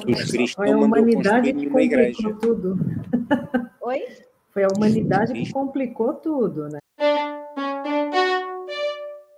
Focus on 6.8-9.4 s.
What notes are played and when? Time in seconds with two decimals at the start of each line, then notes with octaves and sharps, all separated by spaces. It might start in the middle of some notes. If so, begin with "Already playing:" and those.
7.00 D4
7.57 C#4
7.85 D4
8.13 F#4
8.69 D5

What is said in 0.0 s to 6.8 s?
Né? Foi a humanidade que complicou tudo. Oi? Foi a humanidade que complicou tudo, né?